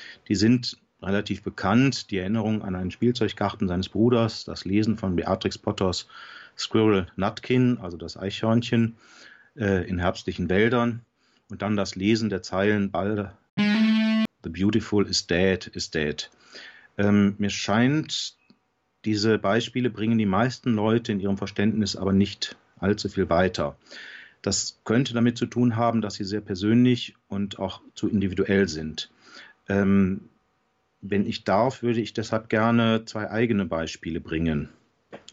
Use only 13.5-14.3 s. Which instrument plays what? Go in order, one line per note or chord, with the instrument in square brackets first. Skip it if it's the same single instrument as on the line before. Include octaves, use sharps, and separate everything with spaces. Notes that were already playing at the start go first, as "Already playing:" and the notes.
[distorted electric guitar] G#3
A3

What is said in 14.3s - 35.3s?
The Beautiful is dead, is dead. Ähm, mir scheint, diese Beispiele bringen die meisten Leute in ihrem Verständnis aber nicht allzu viel weiter. Das könnte damit zu tun haben, dass sie sehr persönlich und auch zu individuell sind. Ähm, wenn ich darf, würde ich deshalb gerne zwei eigene Beispiele bringen.